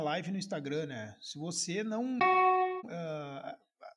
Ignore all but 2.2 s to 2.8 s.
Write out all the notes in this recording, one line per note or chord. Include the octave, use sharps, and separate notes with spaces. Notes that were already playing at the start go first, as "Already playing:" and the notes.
F#4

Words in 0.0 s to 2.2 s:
live no Instagram, né? Se você não.